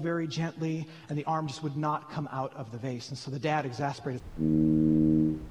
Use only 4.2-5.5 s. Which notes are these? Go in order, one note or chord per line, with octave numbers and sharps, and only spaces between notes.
D#2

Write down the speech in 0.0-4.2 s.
very gently and the arm just would not come out of the vase. And so the dad, exasperated,